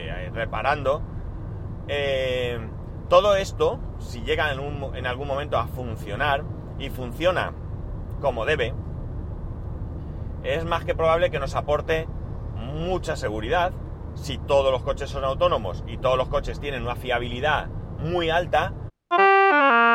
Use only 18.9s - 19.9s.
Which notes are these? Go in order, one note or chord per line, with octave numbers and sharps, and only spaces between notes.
F4
G4
D4
C#4
A#3